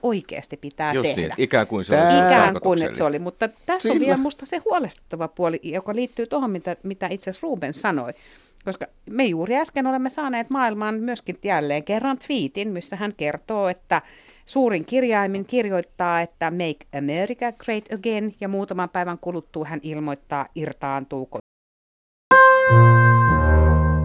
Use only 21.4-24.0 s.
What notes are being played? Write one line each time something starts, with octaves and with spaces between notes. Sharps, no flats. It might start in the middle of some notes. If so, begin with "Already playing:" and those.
C5
A#2
D#2